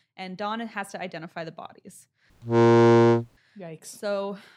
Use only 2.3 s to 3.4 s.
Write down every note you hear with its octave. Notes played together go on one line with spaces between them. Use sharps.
A#2